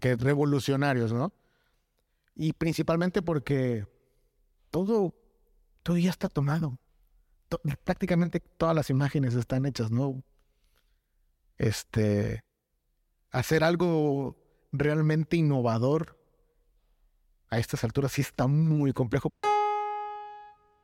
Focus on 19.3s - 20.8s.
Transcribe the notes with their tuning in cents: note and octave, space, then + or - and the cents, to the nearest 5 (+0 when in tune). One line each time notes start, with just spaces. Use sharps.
G#4 +5